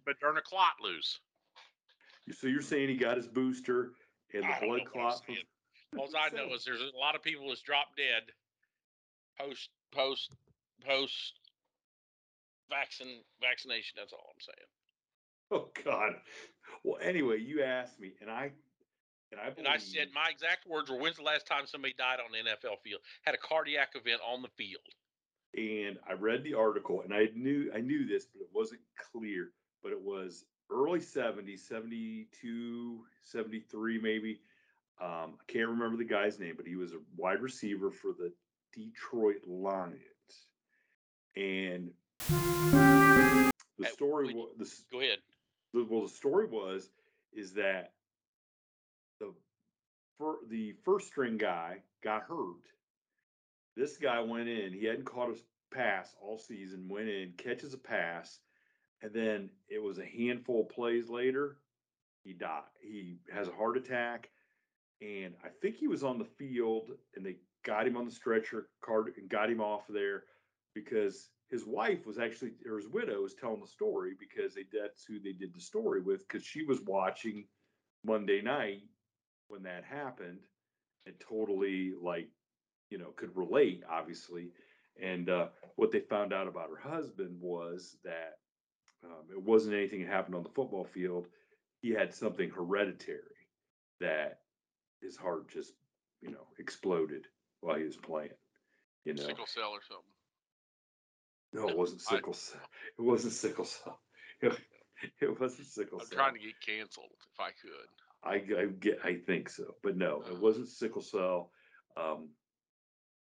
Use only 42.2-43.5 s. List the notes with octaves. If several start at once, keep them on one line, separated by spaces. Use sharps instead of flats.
D#3 F4
C#4 G4
C4 G#4